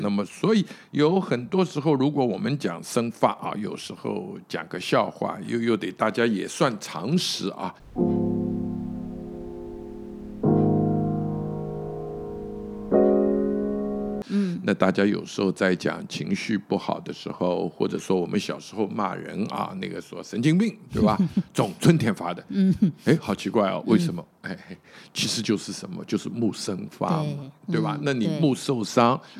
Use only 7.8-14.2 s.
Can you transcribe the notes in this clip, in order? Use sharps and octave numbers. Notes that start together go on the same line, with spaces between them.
G#2 F3 B3
G#2 D#3 A#3 F4
G#3 C#4 F#4 B4 D#5